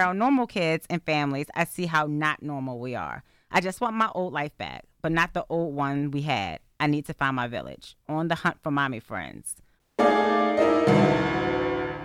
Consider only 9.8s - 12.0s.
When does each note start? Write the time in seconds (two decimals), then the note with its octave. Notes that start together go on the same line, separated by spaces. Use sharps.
9.99 A3 D#4 G#4 D5 F5
10.57 D#4 E4 A#4 D#5
10.87 A1 D2